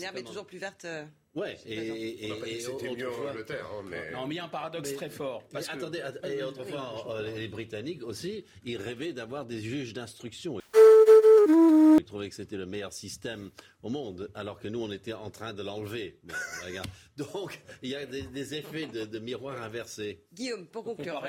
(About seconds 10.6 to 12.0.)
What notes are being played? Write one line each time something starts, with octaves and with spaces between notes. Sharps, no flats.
A4
A4
A4
G#4
D#4
E4
D#4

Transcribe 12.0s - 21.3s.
Ils trouvaient que c'était le meilleur système au monde, alors que nous, on était en train de l'enlever. Donc, il y a des, effets de, miroir inversé. Guillaume, pour conclure.